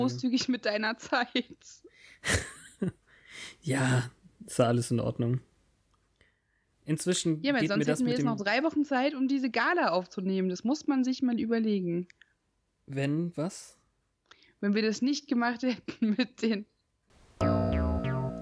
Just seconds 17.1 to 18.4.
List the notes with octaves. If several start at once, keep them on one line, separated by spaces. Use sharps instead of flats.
A#1 G2
D#2
C3